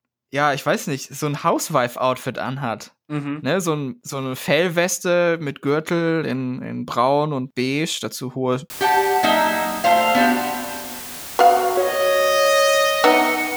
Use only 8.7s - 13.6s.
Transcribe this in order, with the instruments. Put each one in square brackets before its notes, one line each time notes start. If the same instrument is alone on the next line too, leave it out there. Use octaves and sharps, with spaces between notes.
[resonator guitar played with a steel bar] G4 F#5 A5
F#3 A#3 D#4 E5
A3 F4 C5 F5
B3 D4 F#4 G4
[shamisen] B3 F5 [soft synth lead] F#4
[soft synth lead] C#5 [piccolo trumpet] D#5
[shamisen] B3 D#4 E5 [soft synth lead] C#7